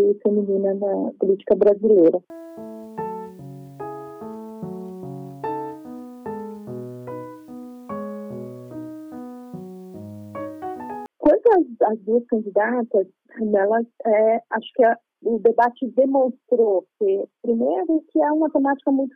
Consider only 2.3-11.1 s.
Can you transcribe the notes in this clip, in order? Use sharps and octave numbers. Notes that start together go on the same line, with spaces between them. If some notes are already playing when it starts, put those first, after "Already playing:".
Already playing: E4
A3
F#3 A4 A5
C#3
E4 G#4 G#5
A3
F#3
C#3
D#4 A4 A5
B3
G#3 A4 A5
B2
D#4 B4 B5
B3
G#3 C#5 C#6
B2
D#4
B3
F#3
G#2
D#4 C#5 C#6
F#4 F#5
B3 A5
G#4 G#5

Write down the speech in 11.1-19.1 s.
Quanto às, às duas candidatas, elas, é, acho que a, o debate demonstrou que, primeiro, que é uma temática muito